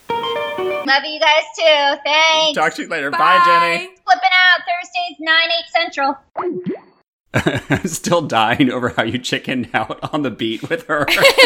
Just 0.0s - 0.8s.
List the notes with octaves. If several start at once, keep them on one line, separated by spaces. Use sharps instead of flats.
A#4
C6
D5
F#4
D5